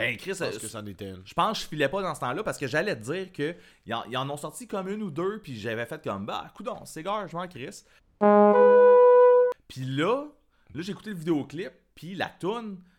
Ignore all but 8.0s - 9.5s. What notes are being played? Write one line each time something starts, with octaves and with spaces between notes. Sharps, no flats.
G#3
B4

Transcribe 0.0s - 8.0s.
Ben, Chris, je pense euh, que c'en était une. Je pense que je filais pas dans ce temps-là parce que j'allais te dire que ils en, ils en ont sorti comme une ou deux, puis j'avais fait comme bah, coudon, c'est gars, je m'en Chris.